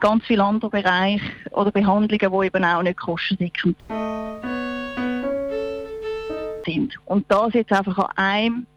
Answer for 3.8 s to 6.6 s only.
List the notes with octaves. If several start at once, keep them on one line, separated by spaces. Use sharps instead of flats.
A3 D#5
B3 C#5
B3
C#4
A4
A4
D#4